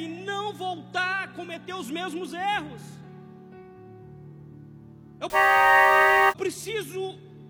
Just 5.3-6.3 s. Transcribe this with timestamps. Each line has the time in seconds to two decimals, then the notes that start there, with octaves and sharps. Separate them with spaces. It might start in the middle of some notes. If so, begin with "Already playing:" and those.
5.34 G4 C#5 D#5 A#5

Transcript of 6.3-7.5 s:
preciso